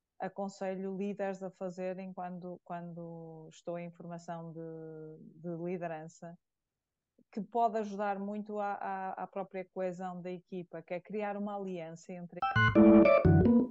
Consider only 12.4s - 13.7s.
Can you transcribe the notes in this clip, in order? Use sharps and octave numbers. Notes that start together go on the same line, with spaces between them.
G5 E6
A2 C6 F#6
G#3 A3 E4 D5
C#5 D5 E5 D6
F#2 D3 E3 F#4
A#3 B3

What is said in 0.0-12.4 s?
aconselho líderes a fazerem quando, quando estou em formação de, de liderança, que pode ajudar muito à, própria coesão da equipa, que é criar uma aliança entre